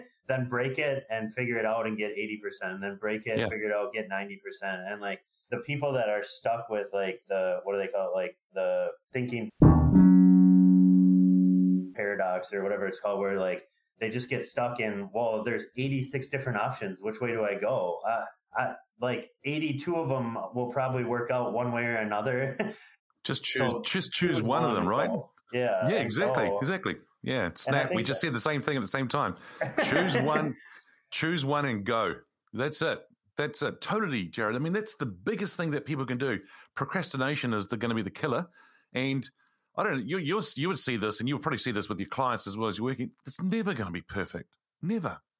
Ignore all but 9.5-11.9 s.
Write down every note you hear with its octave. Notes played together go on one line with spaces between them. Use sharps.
D#2 B2 D#3 D4
F#3 C#4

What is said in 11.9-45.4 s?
paradox or whatever it's called, where like they just get stuck in, well, there's 86 different options. Which way do I go? Uh, I, like 82 of them will probably work out one way or another. just choose, so, just choose one, one of them, right? Go. Yeah. Yeah, exactly. Go. Exactly. Yeah. Snap. We just that, said the same thing at the same time. Choose one, choose one and go. That's it. That's it. Totally, Jared. I mean, that's the biggest thing that people can do. Procrastination is going to be the killer. And I don't know, you, you, you would see this and you'll probably see this with your clients as well as you're working. It's never going to be perfect. Never.